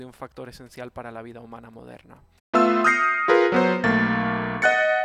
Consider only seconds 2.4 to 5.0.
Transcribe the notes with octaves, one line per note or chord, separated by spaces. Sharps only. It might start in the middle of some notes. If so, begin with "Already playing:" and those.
A3 B3 F4 E5 C6 E6
D#6 F6 G6 A#6 C7 C#7
F4 G#4 A#4 B4
F#3 B3 C5
B1 A3 A#3 A6
D#5 F#5 F#6 A6 C#7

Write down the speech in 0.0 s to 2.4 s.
de un factor esencial para la vida humana moderna.